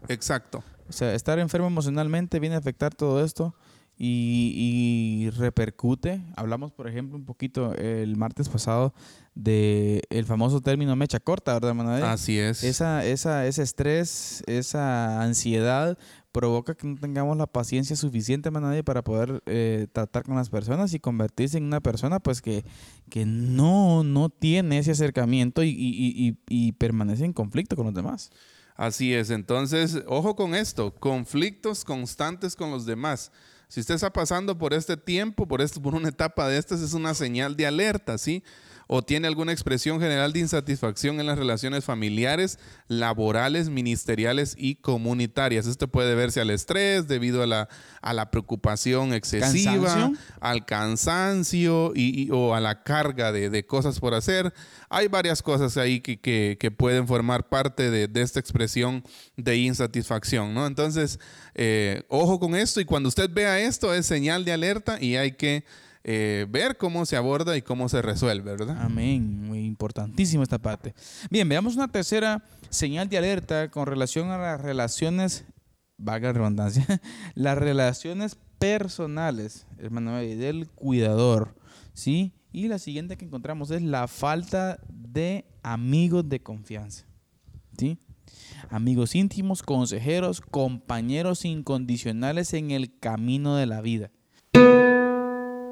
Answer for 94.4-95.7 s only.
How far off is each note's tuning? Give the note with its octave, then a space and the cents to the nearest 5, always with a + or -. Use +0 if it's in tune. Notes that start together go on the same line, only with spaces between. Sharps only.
B3 +5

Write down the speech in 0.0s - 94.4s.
Exacto. O sea, estar enfermo emocionalmente viene a afectar todo esto y, y repercute. Hablamos, por ejemplo, un poquito el martes pasado de el famoso término mecha corta, ¿verdad, Eddie? Así es. Esa, esa, ese estrés, esa ansiedad provoca que no tengamos la paciencia suficiente, Manadí, para poder eh, tratar con las personas y convertirse en una persona pues que, que no, no tiene ese acercamiento y- y- y permanece en conflicto con los demás. Así es, entonces, ojo con esto, conflictos constantes con los demás. Si usted está pasando por este tiempo, por, esto, por una etapa de estas, es una señal de alerta, ¿sí? O tiene alguna expresión general de insatisfacción en las relaciones familiares, laborales, ministeriales y comunitarias. Esto puede verse al estrés debido a la, a la preocupación excesiva, ¿Cansancio? al cansancio y, y- o a la carga de, de cosas por hacer. Hay varias cosas ahí que, que- que pueden formar parte de, de esta expresión de insatisfacción, ¿no? Entonces, eh, ojo con esto y cuando usted vea esto es señal de alerta y hay que eh, ver cómo se aborda y cómo se resuelve, ¿verdad? Amén. Muy importantísimo esta parte. Bien, veamos una tercera señal de alerta con relación a las relaciones, valga la redundancia, las relaciones personales, hermano, Eddie, del cuidador, ¿sí? Y la siguiente que encontramos es la falta de amigos de confianza, ¿sí? Amigos íntimos, consejeros, compañeros incondicionales en el camino de la vida.